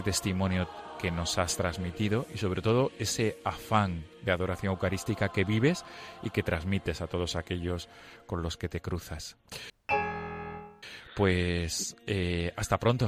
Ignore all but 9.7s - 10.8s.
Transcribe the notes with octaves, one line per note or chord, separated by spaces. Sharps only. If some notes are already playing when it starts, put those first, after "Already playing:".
E1 C#5 G#5 D7 E7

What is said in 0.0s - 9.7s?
testimonio que nos has transmitido y sobre todo ese afán de adoración eucarística que vives y que transmites a todos aquellos con los que te cruzas.